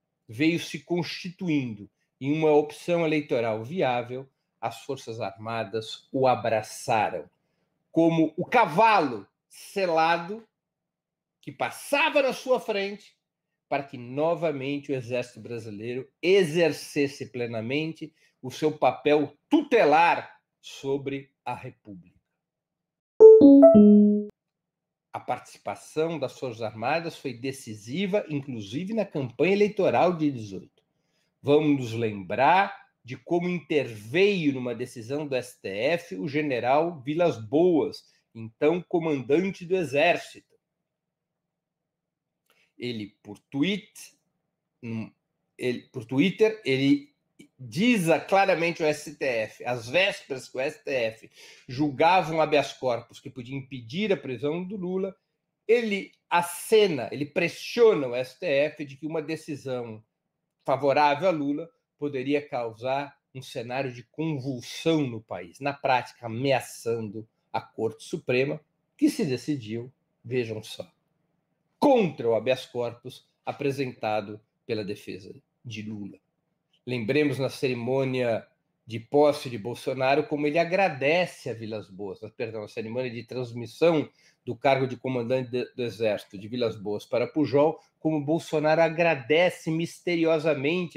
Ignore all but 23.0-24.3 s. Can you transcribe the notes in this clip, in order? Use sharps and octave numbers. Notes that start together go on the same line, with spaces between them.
A4
C#4
E5
G#3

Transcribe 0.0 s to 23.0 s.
veio se constituindo em uma opção eleitoral viável, as Forças Armadas o abraçaram como o cavalo selado que passava na sua frente para que novamente o Exército Brasileiro exercesse plenamente o seu papel tutelar sobre a República